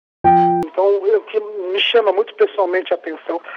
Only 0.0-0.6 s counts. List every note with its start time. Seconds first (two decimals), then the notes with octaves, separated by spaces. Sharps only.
0.24 F3 G5